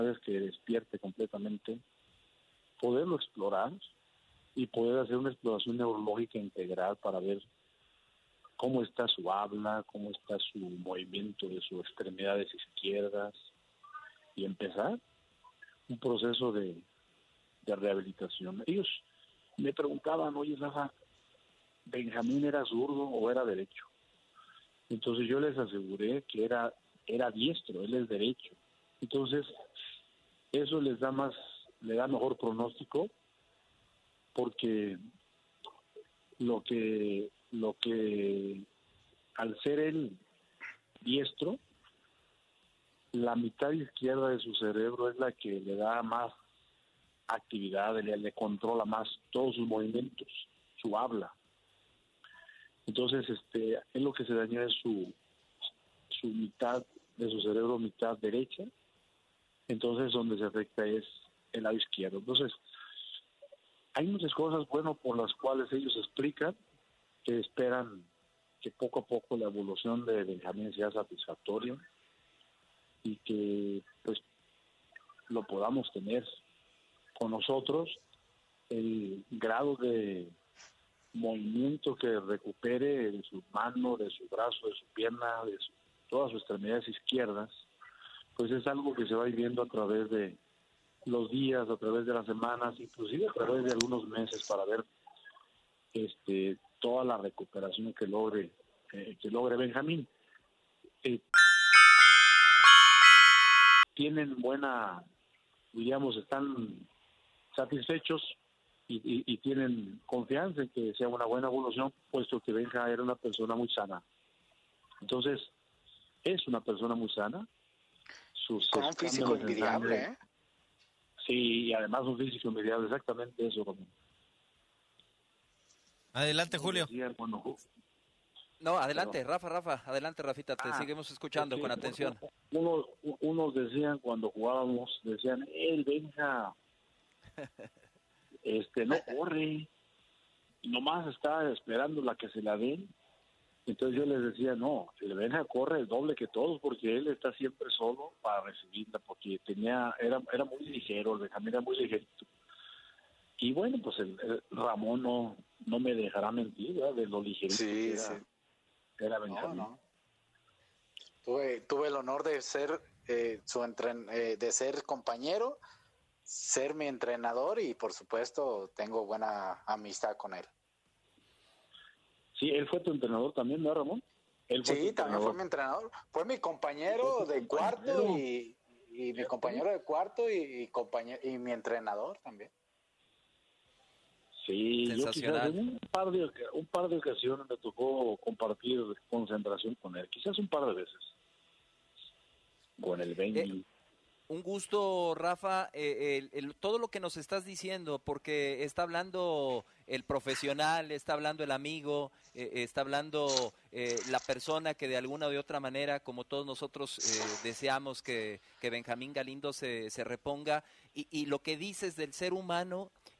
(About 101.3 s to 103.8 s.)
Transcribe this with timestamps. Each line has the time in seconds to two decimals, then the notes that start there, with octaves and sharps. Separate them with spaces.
101.34 F6 G6 A6
101.73 D#6 E6 G6 C#7 D#7
101.98 F6 F#6 C7 G7
102.64 C#6 F6 G#6 F#7 G7
103.02 E6 B6 D#7 F#7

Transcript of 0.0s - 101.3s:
vez que despierte completamente poderlo explorar y poder hacer una exploración neurológica integral para ver cómo está su habla, cómo está su movimiento de sus extremidades izquierdas y empezar un proceso de, de rehabilitación. Ellos me preguntaban, oye Rafa, ¿Benjamín era zurdo o era derecho? Entonces yo les aseguré que era, era diestro, él es derecho. Entonces, eso les da más, le da mejor pronóstico porque lo que, lo que al ser él diestro, la mitad izquierda de su cerebro es la que le da más actividad, le, le controla más todos sus movimientos, su habla. Entonces, este, es lo que se dañó es su, su mitad de su cerebro, mitad derecha. Entonces, donde se afecta es el lado izquierdo. Entonces, hay muchas cosas, bueno, por las cuales ellos explican que esperan que poco a poco la evolución de Benjamín sea satisfactoria y que, pues, lo podamos tener con nosotros el grado de movimiento que recupere de su mano, de su brazo, de su pierna, de todas sus extremidades izquierdas, pues es algo que se va viendo a través de los días, a través de las semanas, inclusive a través de algunos meses para ver este toda la recuperación que logre eh, que logre Benjamín. Eh,